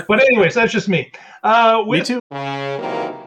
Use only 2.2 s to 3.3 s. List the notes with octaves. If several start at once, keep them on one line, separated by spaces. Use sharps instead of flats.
C#3
C3 D#3 E3 F#3 A#3